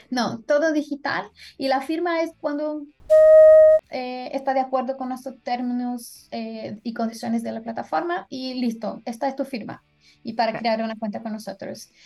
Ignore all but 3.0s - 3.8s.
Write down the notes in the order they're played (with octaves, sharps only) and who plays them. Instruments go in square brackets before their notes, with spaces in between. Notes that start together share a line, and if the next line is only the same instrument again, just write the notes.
[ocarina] D#5